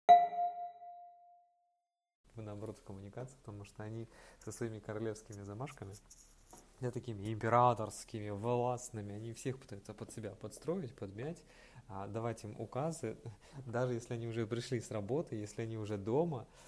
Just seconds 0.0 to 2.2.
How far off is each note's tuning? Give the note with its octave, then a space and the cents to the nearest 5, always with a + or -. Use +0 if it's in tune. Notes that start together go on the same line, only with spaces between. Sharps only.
F5 +5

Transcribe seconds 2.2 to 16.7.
наоборот в коммуникации, потому что они со своими королевскими замашками да, такими императорскими, властными, они всех пытаются под себя подстроить, подмять, давать им указы, даже если они уже пришли с работы, если они уже дома,